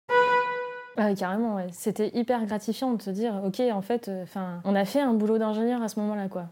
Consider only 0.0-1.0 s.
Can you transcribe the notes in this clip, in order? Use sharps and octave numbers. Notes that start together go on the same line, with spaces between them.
B4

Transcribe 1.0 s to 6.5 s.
Ah, carrément, ouais. C'était hyper gratifiant de se dire, ok, en fait, euh, on a fait un boulot d'ingénieur à ce moment-là, quoi.